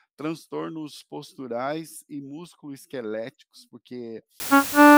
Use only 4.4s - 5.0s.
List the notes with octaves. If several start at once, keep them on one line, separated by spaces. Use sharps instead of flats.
C#4
D4